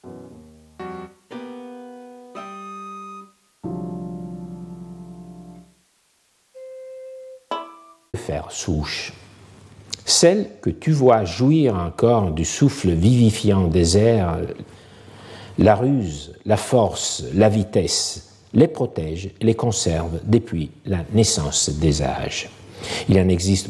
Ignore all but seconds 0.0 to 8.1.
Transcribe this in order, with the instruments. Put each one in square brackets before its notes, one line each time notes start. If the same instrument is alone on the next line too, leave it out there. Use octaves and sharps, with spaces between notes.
[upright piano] F#2 B2 E3
D#2
[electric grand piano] F2 G3 F#4
[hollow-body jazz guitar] A#3 B3 G4
[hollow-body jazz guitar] G3 E5 G5 [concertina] D#6
[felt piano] C2 D3 F3 F#3
[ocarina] C5
[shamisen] E4 [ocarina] D6